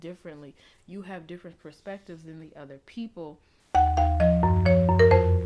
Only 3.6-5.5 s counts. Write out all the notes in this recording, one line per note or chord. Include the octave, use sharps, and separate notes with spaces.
D#2 F#5
D#2 F5
F3 D#5
F#2
F3 C#5
F#2
A#4
F2 C5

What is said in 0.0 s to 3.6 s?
differently. You have different perspectives than the other people